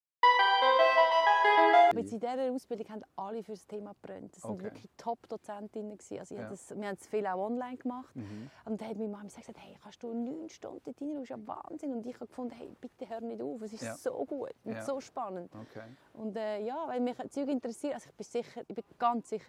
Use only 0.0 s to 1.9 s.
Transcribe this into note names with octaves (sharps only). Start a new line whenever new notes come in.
B5
G5
C5
E5
B5
B5
G#5
G#4
E4
F5